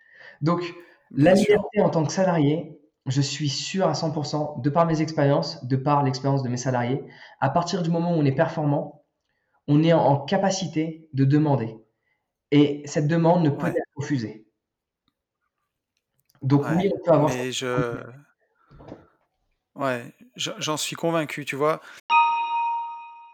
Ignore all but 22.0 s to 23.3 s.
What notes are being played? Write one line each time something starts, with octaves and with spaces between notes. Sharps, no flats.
A#5 D#6 D#7